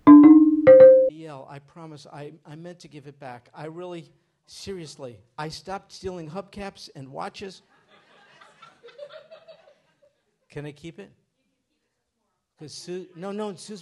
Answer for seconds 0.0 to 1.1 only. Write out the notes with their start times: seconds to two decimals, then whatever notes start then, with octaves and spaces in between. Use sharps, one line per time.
0.07 D4
0.24 D#4
0.67 C5
0.80 C5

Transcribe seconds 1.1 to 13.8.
yell. I promise. I, I meant to give it back. I really, seriously, I stopped stealing hubcaps and watches. Can I keep it? Because Sue, no, no, Sue's